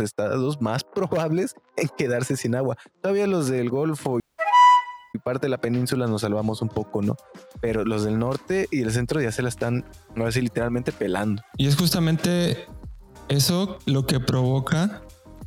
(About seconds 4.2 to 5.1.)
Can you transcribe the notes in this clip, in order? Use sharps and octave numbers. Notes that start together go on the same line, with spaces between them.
E5
G#5
B5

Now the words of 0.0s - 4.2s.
estados más probables en quedarse sin agua. Todavía los del Golfo